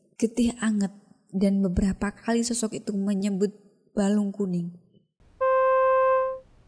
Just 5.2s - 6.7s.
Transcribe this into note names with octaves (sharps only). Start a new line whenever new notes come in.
C5